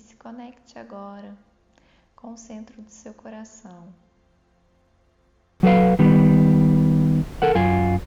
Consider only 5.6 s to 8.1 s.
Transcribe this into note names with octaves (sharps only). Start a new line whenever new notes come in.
F#3 A4 B4 F5
D#3 G3 B3
A4 A#4 F#5
F#2 F4 G#5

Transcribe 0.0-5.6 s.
se conecte agora com o centro do seu coração.